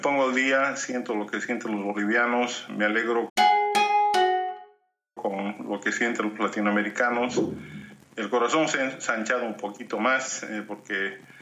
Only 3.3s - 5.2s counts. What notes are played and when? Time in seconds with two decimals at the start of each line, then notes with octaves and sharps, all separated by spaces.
3.37 G#4 F#5
3.75 G#4 G#5
4.14 F#4 F#5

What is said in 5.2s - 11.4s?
con lo que sienten los latinoamericanos. El corazón se ha ensanchado un poquito más eh, porque